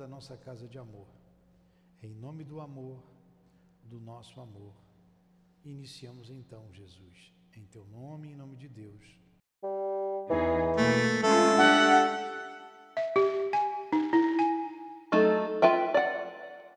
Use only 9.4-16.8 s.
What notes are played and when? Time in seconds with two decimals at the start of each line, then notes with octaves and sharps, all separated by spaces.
9.64 G3
10.30 E2 E3 D#4 G#4
10.77 B2 A3 A#3
11.23 G#3 A3 C#4 F4 A4
11.58 D4 G4 F#5
12.97 E5
13.16 G4
13.53 G#5
13.92 D#4
14.13 E4
14.39 G#5
15.12 F#3 A3 D#4 A4
15.62 F4 B4 E5 G5
15.94 D5 F#5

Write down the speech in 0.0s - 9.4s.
da nossa casa de amor. Em nome do amor, do nosso amor, iniciamos então, Jesus, em teu nome e em nome de Deus,